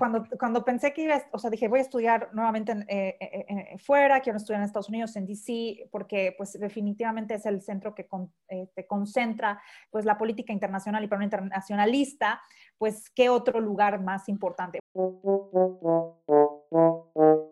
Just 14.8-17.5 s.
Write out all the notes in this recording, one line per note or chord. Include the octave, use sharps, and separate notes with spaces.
F#3
G3
F#3
E3
D3
E3
D#3